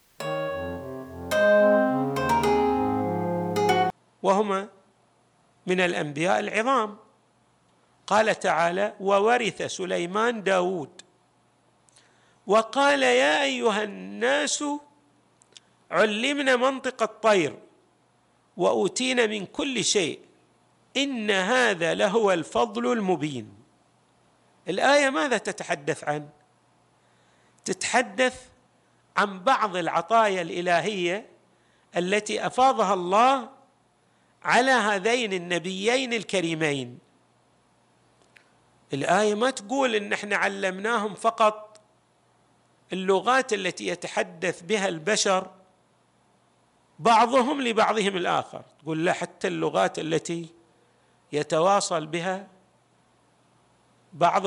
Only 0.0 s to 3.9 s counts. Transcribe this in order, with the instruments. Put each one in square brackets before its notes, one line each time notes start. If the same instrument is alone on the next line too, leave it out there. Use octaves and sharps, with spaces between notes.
[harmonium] D#3 [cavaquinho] C#5
[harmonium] F2
C3
F2
[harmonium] G#3 [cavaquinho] C5 D#5
[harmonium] C4
C#3
[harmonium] D#2 [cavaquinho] C5
[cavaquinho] A#4
[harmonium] C4 [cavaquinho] G#4
[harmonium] G#2
F3
G#2
[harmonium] F3 [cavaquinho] G#4
[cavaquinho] F#4